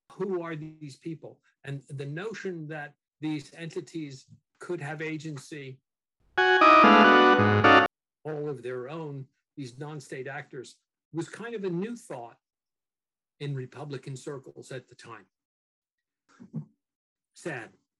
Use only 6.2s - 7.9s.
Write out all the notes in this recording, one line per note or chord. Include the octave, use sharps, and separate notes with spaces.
F#4 G#5
D#4 E4 D#5 D6
G#3 A3 B3 D4 F5
B3 D4 F#4
G#2
C#4 D#4 F#4 A4 D5 F5